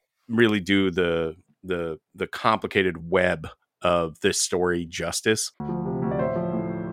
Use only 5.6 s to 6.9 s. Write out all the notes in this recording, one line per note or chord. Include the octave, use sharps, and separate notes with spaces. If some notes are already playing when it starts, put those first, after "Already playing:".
Already playing: D2
F3
C3
D2
D5
A1 C5 E5
F3
A2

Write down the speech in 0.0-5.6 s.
really do the the the complicated web of this story justice.